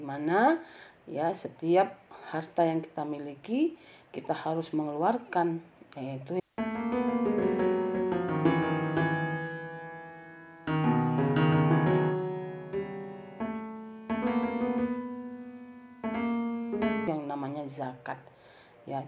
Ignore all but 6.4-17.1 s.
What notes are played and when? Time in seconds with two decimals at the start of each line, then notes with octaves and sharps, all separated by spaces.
6.58 A3
6.75 A#3
6.92 B3
7.08 A#3
7.25 G#3
7.38 F#3
7.42 G3
7.59 F#3
7.95 F#3
8.12 F3
8.29 D#3
8.45 E3
8.62 D#3
8.97 E3
10.67 D#3
10.84 B2
11.18 C#3
11.36 D#3
11.52 D#3
11.70 E3
11.86 F#3
12.73 G3
13.40 A3
14.10 A3
14.22 B3
14.27 A#3
14.43 A#3
14.61 B3
14.78 B3
16.04 A3
16.14 A#3
16.73 G#3
16.82 A3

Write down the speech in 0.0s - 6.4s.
mana ya setiap harta yang kita miliki kita harus mengeluarkan yaitu